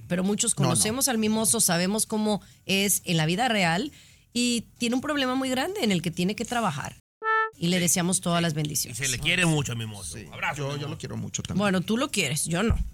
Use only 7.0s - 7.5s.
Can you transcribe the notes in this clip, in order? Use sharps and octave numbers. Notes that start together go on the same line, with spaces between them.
A4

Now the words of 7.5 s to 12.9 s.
Y le deseamos todas las Y bendiciones. se le quiere mucho a Mimoso. Abrazo. Yo, yo lo quiero mucho también. Bueno, tú lo quieres, yo no.